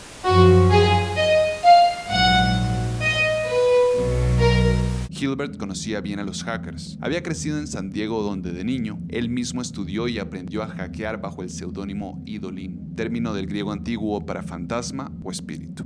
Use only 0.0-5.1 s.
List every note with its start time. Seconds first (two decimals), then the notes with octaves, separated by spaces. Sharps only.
0.25 F#2 F3 F#4
0.71 G#4
1.17 D#5
1.63 F5
2.09 A#1 G#2 F#3 F#5
3.02 D#5
3.47 B4
3.93 B1 B2 F#3
4.39 A#4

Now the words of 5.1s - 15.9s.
Hilbert conocía bien a los hackers. Había crecido en San Diego donde de niño él mismo estudió y aprendió a hackear bajo el seudónimo Idolin, término del griego antiguo para fantasma o espíritu.